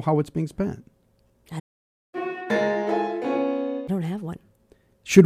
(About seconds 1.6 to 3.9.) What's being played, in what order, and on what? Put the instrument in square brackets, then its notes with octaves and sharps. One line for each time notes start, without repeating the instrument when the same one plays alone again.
[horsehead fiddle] F#4
[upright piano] G#3 A#4 A6 [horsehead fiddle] F4
[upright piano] A4 E5 G#5
B3 C#4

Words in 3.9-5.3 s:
don't have one. Should